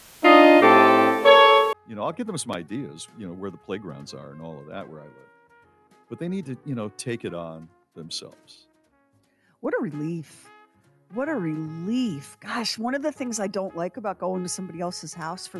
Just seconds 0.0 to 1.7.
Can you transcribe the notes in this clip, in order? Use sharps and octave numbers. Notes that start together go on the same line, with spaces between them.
D4 D#4 F4 D#5
A2 C4 G4 A4
A4 A#4 C#5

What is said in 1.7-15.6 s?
You know, I'll give them some ideas. You know, where the playgrounds are and all of that where I live. But they need to, you know, take it on themselves. What a relief. What a relief. Gosh, one of the things I don't like about going to somebody else's house for